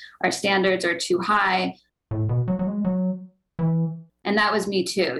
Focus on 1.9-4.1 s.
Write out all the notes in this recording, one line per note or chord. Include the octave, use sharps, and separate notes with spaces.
A2
B2
F#3
F#3
G#3
F#3
E3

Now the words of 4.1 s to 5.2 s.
And that was me too.